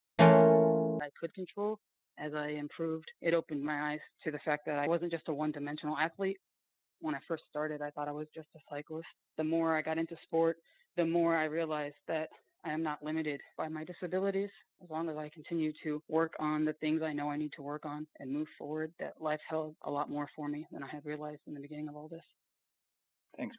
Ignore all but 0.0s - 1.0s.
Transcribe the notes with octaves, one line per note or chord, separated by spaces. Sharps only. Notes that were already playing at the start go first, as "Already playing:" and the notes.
E3 A3 A#3 C#4 F4